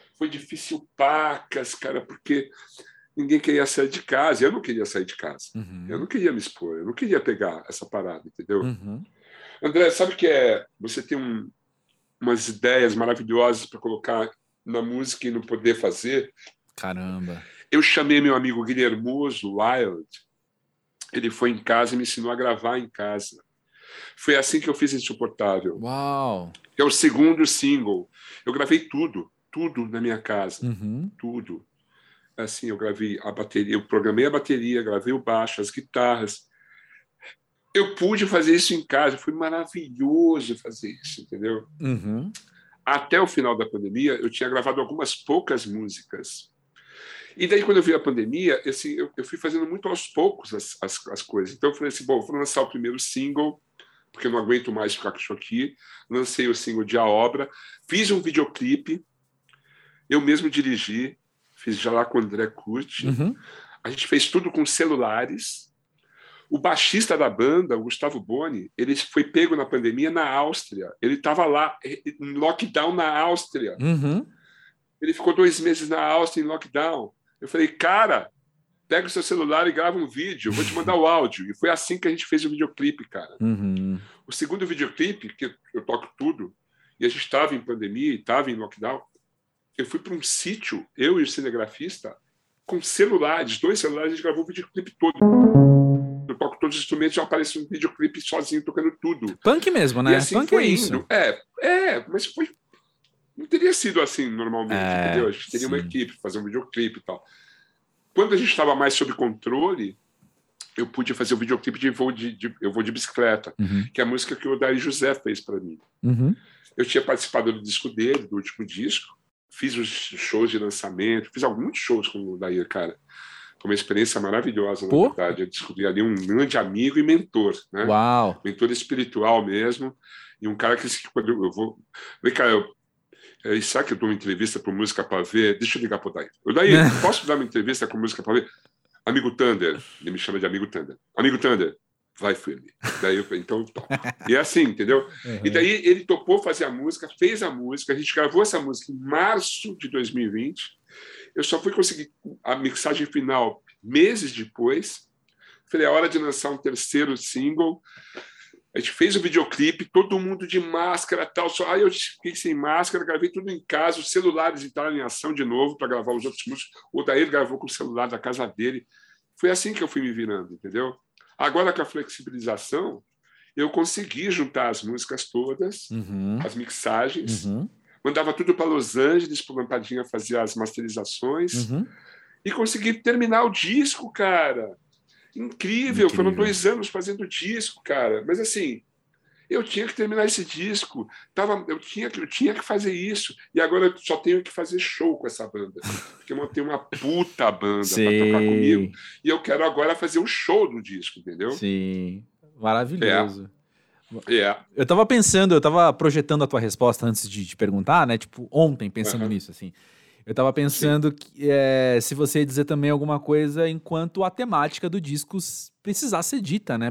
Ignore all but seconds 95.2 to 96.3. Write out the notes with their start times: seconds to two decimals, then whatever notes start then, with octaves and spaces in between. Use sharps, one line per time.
95.22 G#3
95.33 B3
95.44 A3
95.55 C#3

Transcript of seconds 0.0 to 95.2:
Foi difícil pacas, cara, porque ninguém queria sair de casa. Eu não queria sair de casa. Uhum. Eu não queria me expor. Eu não queria pegar essa parada, entendeu? Uhum. André, sabe o que é? Você tem um, umas ideias maravilhosas para colocar na música e não poder fazer. Caramba. Eu chamei meu amigo Guilhermoso Wild. Ele foi em casa e me ensinou a gravar em casa. Foi assim que eu fiz Insuportável. Uau! É o segundo single. Eu gravei tudo, tudo na minha casa, uhum. tudo. Assim, eu gravei a bateria, eu programei a bateria, gravei o baixo, as guitarras. Eu pude fazer isso em casa, foi maravilhoso fazer isso, entendeu? Uhum. Até o final da pandemia, eu tinha gravado algumas poucas músicas. E daí, quando eu vi a pandemia, assim, eu, eu fui fazendo muito aos poucos as, as, as coisas. Então, eu falei assim: bom, vou lançar o primeiro single, porque eu não aguento mais ficar com isso aqui. Lancei o single de A Obra, fiz um videoclipe, eu mesmo dirigi, fiz já lá com o André Curti. Uhum. A gente fez tudo com celulares. O baixista da banda, o Gustavo Boni, ele foi pego na pandemia na Áustria. Ele estava lá, em lockdown na Áustria. Uhum. Ele ficou dois meses na Áustria em lockdown. Eu falei, cara, pega o seu celular e grava um vídeo, vou te mandar o áudio. E foi assim que a gente fez o videoclipe, cara. Uhum. O segundo videoclipe, que eu toco tudo, e a gente estava em pandemia e estava em lockdown, eu fui para um sítio, eu e o cinegrafista, com celulares, dois celulares, a gente gravou o videoclipe todo.